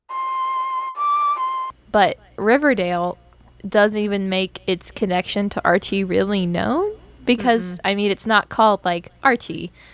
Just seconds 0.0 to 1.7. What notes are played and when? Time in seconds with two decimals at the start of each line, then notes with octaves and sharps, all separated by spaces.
0.11 C6
0.97 D6
1.39 C6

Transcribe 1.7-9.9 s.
but Riverdale doesn't even make its connection to Archie really known because I mean it's not called like Archie.